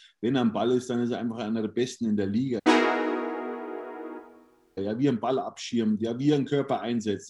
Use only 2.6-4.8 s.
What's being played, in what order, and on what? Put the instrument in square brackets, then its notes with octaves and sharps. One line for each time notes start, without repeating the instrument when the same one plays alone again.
[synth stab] B3 D#4 E4 F#4 G#4 A#4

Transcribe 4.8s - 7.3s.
Ja, wie er einen Ball abschirmt, ja, wie er einen Körper einsetzt.